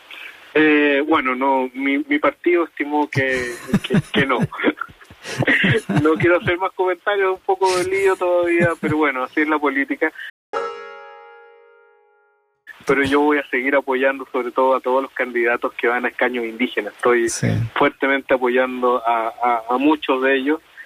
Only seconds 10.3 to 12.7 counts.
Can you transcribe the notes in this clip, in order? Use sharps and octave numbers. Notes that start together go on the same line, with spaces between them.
G#4 A#4 C#5 E6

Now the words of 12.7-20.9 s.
Pero yo voy a seguir apoyando sobre todo a todos los candidatos que van a escaños indígenas. Estoy fuertemente apoyando a, a, muchos de ellos